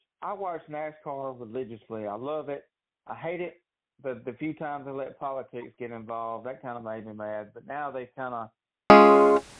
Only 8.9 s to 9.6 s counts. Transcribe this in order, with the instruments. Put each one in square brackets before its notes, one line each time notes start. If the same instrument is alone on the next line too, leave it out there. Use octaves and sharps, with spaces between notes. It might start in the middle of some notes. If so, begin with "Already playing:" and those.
Already playing: [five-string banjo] G#3 C#4 F4 G#4